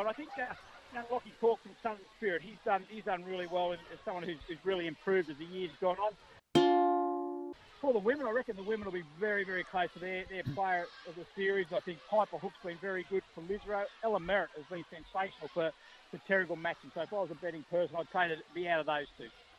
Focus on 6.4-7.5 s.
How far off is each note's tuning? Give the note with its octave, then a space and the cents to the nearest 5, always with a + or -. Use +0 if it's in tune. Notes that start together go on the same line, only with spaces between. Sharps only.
D4 -40 F4 +15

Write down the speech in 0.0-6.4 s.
And I think uh, Lockie Cork from Southern Spirit, he's done he's done really well as someone who's, who's really improved as the years gone on.